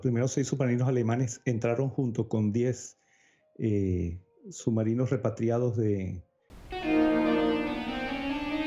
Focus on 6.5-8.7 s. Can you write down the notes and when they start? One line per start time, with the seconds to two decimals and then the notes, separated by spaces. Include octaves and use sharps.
6.72 F#4
6.83 F3 A#3 D#4 F4
7.25 D4
7.66 B3
7.88 C4
8.08 C#4
8.29 D4
8.51 D#4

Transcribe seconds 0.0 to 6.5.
primeros seis submarinos alemanes entraron junto con diez submarinos repatriados de,